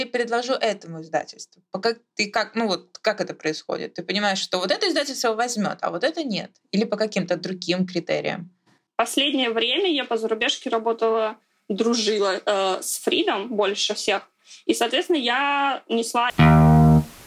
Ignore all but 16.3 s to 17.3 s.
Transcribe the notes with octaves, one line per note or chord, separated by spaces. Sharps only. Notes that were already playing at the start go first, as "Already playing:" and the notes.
D#2